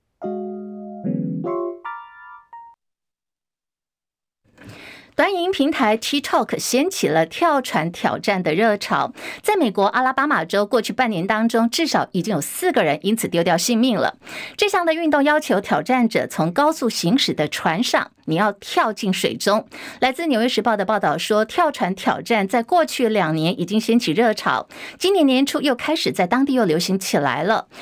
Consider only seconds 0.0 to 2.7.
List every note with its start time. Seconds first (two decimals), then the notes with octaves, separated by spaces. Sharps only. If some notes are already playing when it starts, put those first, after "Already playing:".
0.22 G#3 F#4 D#5 F5
1.04 D3 E3 F#3 G#3 B3 C#4
1.44 F4 G4 C#5 E5 C6 C#6
1.85 A#5 B5 D6 F6 A6
2.53 A#5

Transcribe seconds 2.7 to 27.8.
短影音平台 TikTok 掀起了跳船挑战的热潮，在美国阿拉巴马州，过去半年当中，至少已经有四个人因此丢掉性命了。这项的运动要求挑战者从高速行驶的船上。你要跳进水中。来自《纽约时报》的报道说，跳船挑战在过去两年已经掀起热潮，今年年初又开始在当地又流行起来了。